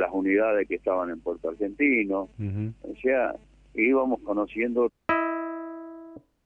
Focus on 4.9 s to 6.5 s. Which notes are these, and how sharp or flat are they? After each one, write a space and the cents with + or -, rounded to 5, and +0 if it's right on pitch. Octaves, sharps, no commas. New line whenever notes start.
E4 +0 D#5 +20